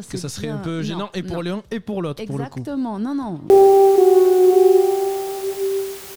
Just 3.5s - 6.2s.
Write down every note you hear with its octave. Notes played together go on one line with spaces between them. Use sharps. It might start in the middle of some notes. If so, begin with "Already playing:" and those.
Already playing: G4
F#4
G4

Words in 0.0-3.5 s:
que ça serait bien- un peu non, gênant et pour l'un et pour l'autre pour le coup. Exactement. Non, non.